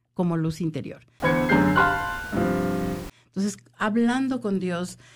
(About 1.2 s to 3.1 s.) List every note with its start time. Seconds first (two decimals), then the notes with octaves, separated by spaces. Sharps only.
1.22 E2 D3 C5 B5 G#6 C#7
1.49 F#2 D3 G#4 G6 C7
1.76 F5 A5 B5 C6 F6 F#6
2.32 G2 C3 F3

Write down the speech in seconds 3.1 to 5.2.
Entonces, hablando con Dios,